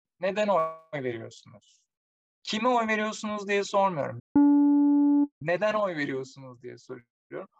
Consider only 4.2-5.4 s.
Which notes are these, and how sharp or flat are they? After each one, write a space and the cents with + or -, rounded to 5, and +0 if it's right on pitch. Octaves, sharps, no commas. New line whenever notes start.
D4 -35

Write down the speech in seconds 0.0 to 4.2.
Neden oy veriyorsunuz? Kime oy veriyorsunuz diye sormuyorum.